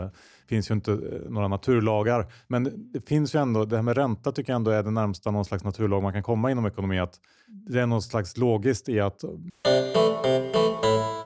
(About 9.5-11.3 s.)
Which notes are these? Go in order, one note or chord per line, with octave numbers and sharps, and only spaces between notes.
C3 D4
E3 A3
C3
E3 A3
A2 E4